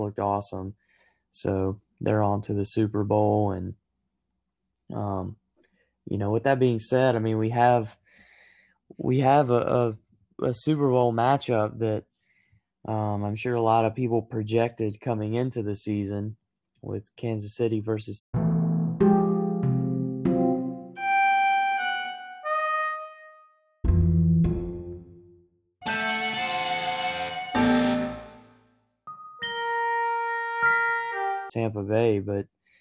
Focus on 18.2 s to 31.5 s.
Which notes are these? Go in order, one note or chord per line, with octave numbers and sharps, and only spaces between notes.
B2 E3 A3
F3 G#3 G4 G#4
C3
F#3 C4 F4
G5
F#5
D#5
F2 E3
F2
A3 E5 F#5 A5 G6 D#7
A4 C5
A1 B3 G4 A4 A#4
D#6
A#4 A#6 G7
F6 B6
G4